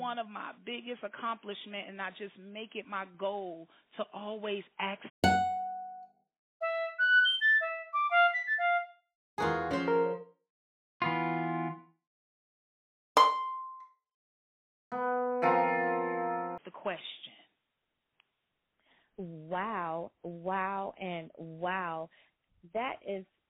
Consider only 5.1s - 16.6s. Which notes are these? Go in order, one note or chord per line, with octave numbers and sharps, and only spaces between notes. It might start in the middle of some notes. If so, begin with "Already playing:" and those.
F#5
E5
F#6
G7
A6
E5
D6
F5
B6
A6
F5
E2 F4 F#4 G#4 A#4 G#5
F3 C#4 C5
A#4
E3 B3 F4
C6
B3
F3 C4 F4 A#4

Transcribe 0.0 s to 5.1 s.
one of my biggest accomplishment and I just make it my goal to always ask